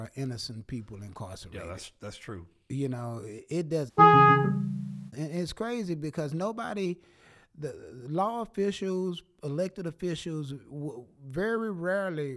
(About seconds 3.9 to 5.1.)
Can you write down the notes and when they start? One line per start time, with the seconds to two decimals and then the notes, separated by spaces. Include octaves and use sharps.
3.98 E3 G#4
4.13 C#3
4.28 C#3
4.44 G3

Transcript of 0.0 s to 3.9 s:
are innocent people incarcerated. Yeah, that's that's true. you know, it- does,